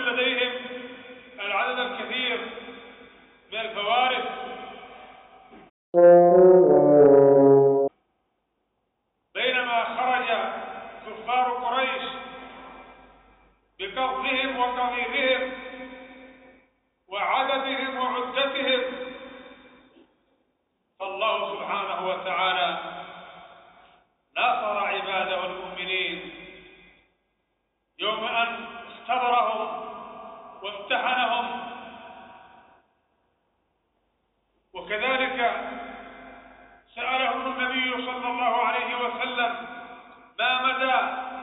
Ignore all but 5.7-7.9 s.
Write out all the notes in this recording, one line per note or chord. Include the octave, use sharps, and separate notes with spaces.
F3
F#3
D3
C#3
C#3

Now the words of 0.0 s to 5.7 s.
لديهم العدد الكثير من الفوارس.